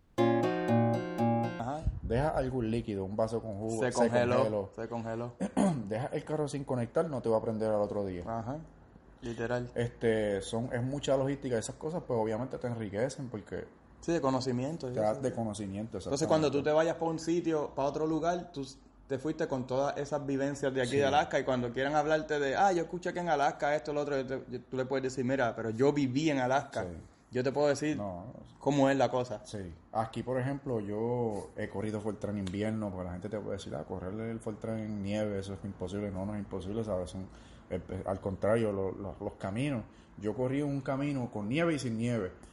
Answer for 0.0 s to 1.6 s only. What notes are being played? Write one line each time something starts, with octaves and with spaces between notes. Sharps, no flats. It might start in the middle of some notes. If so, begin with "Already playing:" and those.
A#2 C#4 F4
F3 D#4 F#4
A#2
F3
A#2
F3